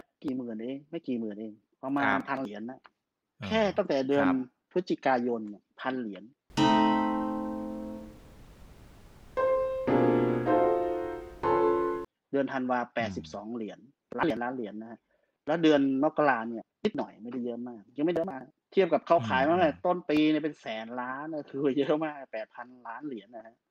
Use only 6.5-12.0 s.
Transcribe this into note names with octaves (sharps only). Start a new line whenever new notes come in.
A3 C4 D#4 B5
C5
B2 F3 A#3 C4 D4 G#4
D#4 F4 F#4 A4 C5
F3 C#4 A4 B4 C6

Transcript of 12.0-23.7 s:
เดือนธันวาแปดสิบสองเหรียญล้านเหรียญล้านเหรียญนะฮะแล้วเดือนมกราเนี่ยนิดหน่อยไม่ได้เยอะมาก ยังไม่เยอะมาก เทียบกับเขาขายมาตั้งแต่ต้นปีเนี่ยเป็นแสนล้านนะคือเยอะมากแปดพันล้านเหรียญนะฮะ